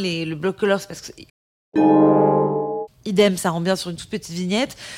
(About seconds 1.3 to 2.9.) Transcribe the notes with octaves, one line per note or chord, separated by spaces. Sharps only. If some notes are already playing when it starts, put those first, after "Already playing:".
F2 D3 G3 G#3 D#4 A4 D#5 G#5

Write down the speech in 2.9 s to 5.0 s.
idem, ça rend bien sur une toute petite vignette.